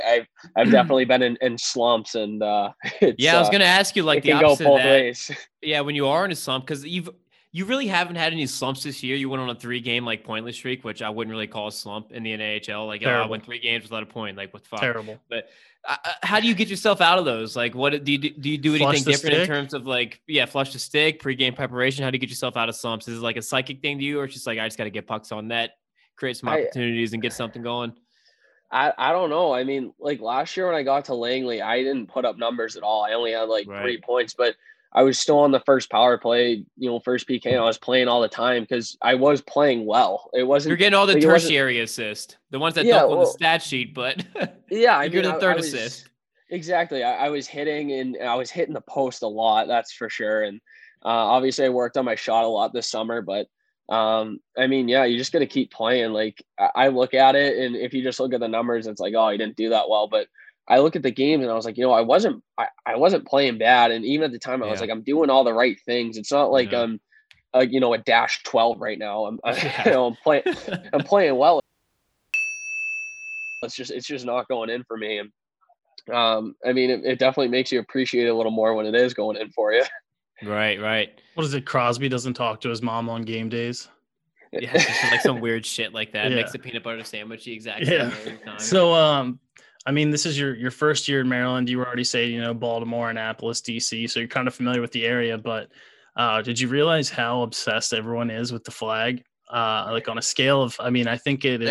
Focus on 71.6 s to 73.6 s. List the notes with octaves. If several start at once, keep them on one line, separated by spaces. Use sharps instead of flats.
E7